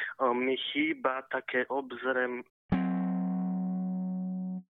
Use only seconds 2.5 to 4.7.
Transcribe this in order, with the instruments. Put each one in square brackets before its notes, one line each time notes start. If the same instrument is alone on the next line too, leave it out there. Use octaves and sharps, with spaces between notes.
[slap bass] F#3 C4